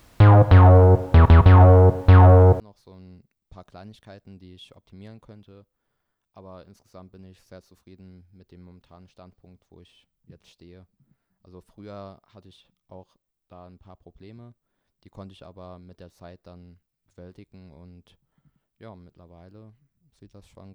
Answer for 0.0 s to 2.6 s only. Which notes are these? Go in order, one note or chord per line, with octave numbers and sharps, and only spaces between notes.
G#2
F#2
E2
E2
F#2
F#2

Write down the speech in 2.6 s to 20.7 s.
noch so ein paar Kleinigkeiten, die ich optimieren könnte, aber insgesamt bin ich sehr zufrieden mit dem momentanen Standpunkt, wo ich jetzt stehe. Also früher hatte ich auch da ein paar Probleme, die konnte ich aber mit der Zeit dann bewältigen und ja, mittlerweile sieht das schon